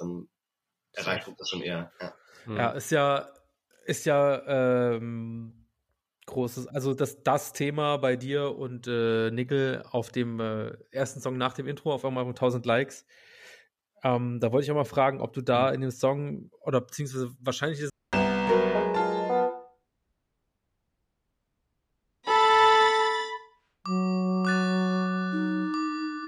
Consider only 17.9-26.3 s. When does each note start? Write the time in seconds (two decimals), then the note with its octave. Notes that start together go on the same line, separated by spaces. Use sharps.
18.13 C2 B3 E7
18.47 F#3 A#4 B4
18.74 G#3
18.94 F4 A5
19.29 B3
22.27 A4 B5 A6
23.86 F#3 D6
24.45 D6 F#6 A6
25.32 D#4
25.74 D6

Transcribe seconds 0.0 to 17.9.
dann erreicht mich das schon eher. Ja, ja ist ja ist ja ähm, großes, also das, das Thema bei dir und äh, Nickel auf dem äh, ersten Song nach dem Intro auf einmal 1000 Likes. Ähm, da wollte ich auch mal fragen, ob du da in dem Song oder beziehungsweise wahrscheinlich ist